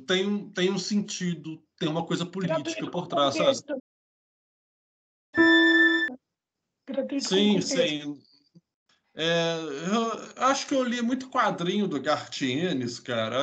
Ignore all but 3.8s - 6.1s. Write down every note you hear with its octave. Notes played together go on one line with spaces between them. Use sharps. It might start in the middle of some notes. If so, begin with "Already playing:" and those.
E4 A6